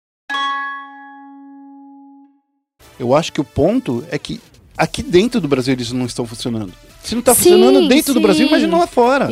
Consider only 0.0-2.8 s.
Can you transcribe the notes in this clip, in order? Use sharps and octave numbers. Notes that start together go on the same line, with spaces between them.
C#4 C#6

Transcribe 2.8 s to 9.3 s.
Eu acho que o ponto é que aqui dentro do Brasil eles não estão funcionando. Se não tá Sim, funcionando dentro do sim. Brasil, imagina lá fora.